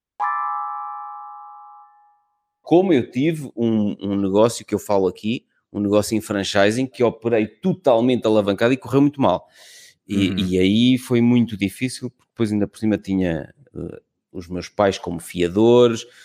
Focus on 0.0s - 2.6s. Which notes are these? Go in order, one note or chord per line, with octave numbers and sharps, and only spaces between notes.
G#5 B5 C6 D6 E6 A6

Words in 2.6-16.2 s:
Como eu tive um, um negócio que eu falo aqui, um negócio em franchising que operei totalmente alavancado e correu muito mal. E, uhum. e aí foi muito difícil, porque depois ainda por cima tinha uh, os meus pais como fiadores,